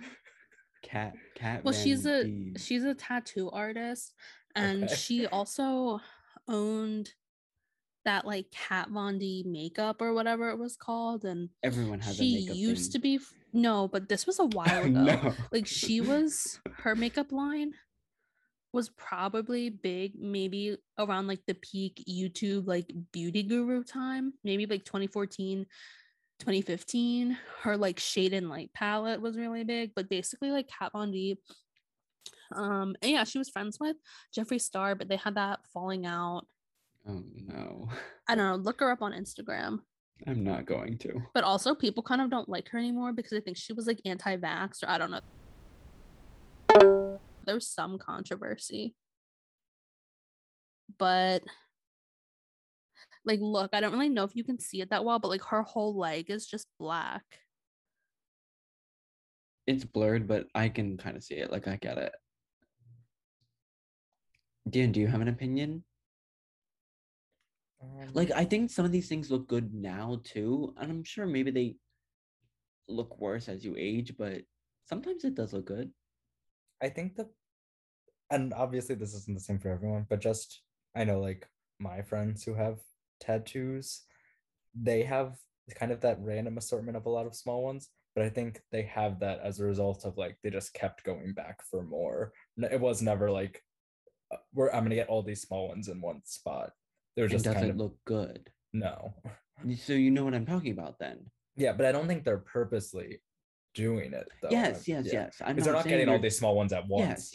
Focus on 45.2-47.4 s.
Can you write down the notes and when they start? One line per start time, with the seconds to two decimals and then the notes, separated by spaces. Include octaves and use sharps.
46.69 A4
46.75 G#3
46.80 G3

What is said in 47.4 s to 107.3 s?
There was some controversy. But like, look, I don't really know if you can see it that well, but like her whole leg is just black. It's blurred, but I can kind of see it. Like, I get it. Dan, do you have an opinion? Um, like I think some of these things look good now too, and I'm sure maybe they look worse as you age, but sometimes it does look good. I think that, and obviously this isn't the same for everyone, but just I know like my friends who have tattoos, they have kind of that random assortment of a lot of small ones, but I think they have that as a result of like they just kept going back for more. It was never like, uh, we're I'm gonna get all these small ones in one spot they're just it doesn't kind of, look good. No. So you know what I'm talking about then? Yeah, but I don't think they're purposely doing it. Though. Yes, yes, yeah. yes. Because they're not getting all these small ones at once.